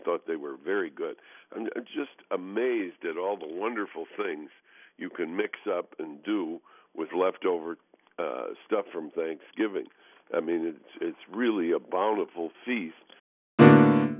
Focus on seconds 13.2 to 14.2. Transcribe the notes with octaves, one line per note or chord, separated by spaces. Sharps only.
A2 D3 A#3 B3 D4 F#4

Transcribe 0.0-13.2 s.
I thought they were very good. I'm just amazed at all the wonderful things you can mix up and do with leftover uh, stuff from Thanksgiving. I mean, it's it's really a bountiful feast.